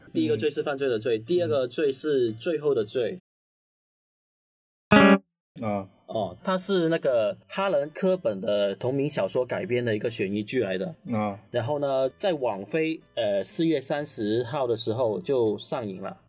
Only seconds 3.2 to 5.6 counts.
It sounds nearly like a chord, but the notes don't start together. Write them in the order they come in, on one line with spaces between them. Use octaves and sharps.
G#3 C#4 G3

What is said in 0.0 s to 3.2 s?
第一个罪是犯罪的罪，第二个罪是最后的罪。